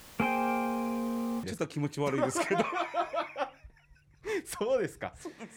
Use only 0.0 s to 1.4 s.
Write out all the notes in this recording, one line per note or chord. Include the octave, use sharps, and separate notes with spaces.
A#3 G#4 C5 G5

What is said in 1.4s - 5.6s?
れでちょっと気持ち悪いですけど。そうですか。